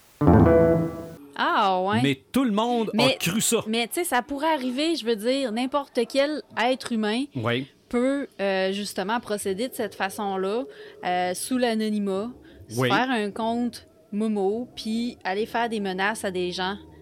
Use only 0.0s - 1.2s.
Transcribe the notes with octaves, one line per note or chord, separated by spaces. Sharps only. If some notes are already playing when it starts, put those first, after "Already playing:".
D3
F2
A2
E2
E3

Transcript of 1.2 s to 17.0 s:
Ah, ouais. Mais tout le monde a cru ça. Mais tu sais, ça pourrait arriver, je veux dire, n'importe quel être humain Oui. peut euh, justement procéder de cette façon-là, euh, sous l'anonymat, se faire un compte Momo, puis aller faire des menaces à des gens